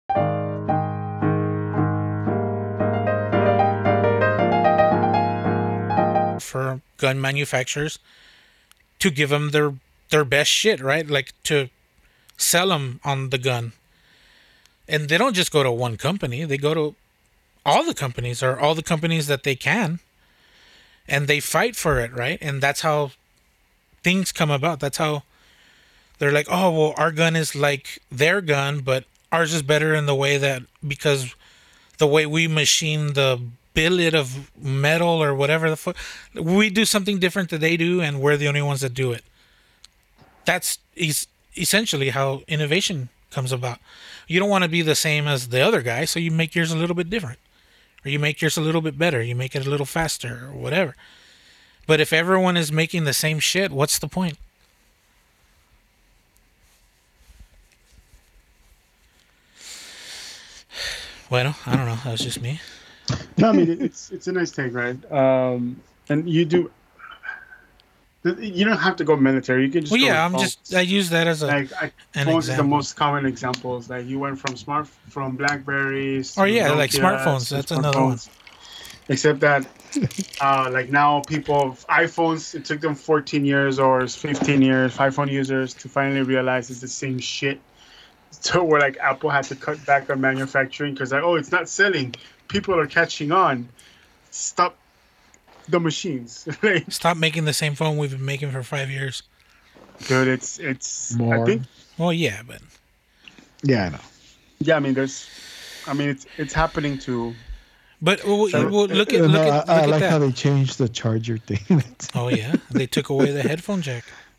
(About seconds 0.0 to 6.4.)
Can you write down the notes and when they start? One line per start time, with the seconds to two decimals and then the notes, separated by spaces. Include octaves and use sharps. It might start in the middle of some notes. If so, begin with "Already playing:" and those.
0.09 G5
0.15 G#2 D#3 G#3 D5 F5
0.68 G#2 D#3 G#3 D#5 G5
1.21 G#2 D#3 G#3
1.74 G#2 D#3 G#3
2.27 G#2 G3 A#3
2.80 G#2 G3 A#3 D#5
2.93 F5
3.07 C5 D#5
3.32 G#2 G3 A#3 D5 F5
3.42 D#5
3.46 D5 F5
3.59 D#5 G5
3.85 G#2 G3 A#3 D5 F5
4.04 A#4 D5
4.21 C5 D#5
4.38 G#2 F3 A#3 D5 F5
4.52 F5 G#5
4.64 D#5 G5
4.78 D#5 G5
4.91 G#2 F3 A#3 G#5
5.03 G5
5.14 F5 G#5
5.44 G#2 F3 A#3
5.90 G#5
5.97 G#2 F3 A#3 D#5 G5
6.15 D#5 G5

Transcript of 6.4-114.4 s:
for gun manufacturers to give them their their best shit, right? Like to sell them on the gun and they don't just go to one company they go to all the companies or all the companies that they can and they fight for it right and that's how things come about that's how they're like oh well our gun is like their gun but ours is better in the way that because the way we machine the billet of metal or whatever the fuck we do something different that they do and we're the only ones that do it that's es- essentially how innovation comes about. You don't want to be the same as the other guy, so you make yours a little bit different. Or you make yours a little bit better, you make it a little faster, or whatever. But if everyone is making the same shit, what's the point? Well, I don't know. That was just me. No, I mean it's it's a nice take, right? Um, and you do. You don't have to go military. You can just. Well, yeah, I'm phones. just I use that as a like I, phones is the most common examples. Like you went from smart from Blackberries. Oh, to yeah, like smartphones, that's another one. Except that, uh, like now people iPhones. It took them 14 years or 15 years, iPhone users to finally realize it's the same shit. So where like Apple had to cut back on manufacturing because like oh it's not selling. People are catching on. Stop the machines. like, stop making the same phone we've been making for five years. dude, it's it's. I More. think Well, yeah, but Yeah, I know. yeah. I mean, there's. I mean, it's it's happening to. but well, So- well, look at Uh, look no, at I, I at like that. how they changed the charger thing. Oh yeah, they took away the headphone jack.